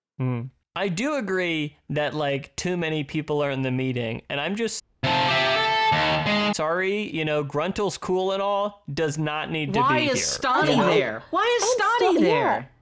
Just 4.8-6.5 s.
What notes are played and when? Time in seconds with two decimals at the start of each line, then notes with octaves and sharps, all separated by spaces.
5.04 C3 F3
5.28 G4 E5
5.56 A4
5.92 D#2
6.26 G#3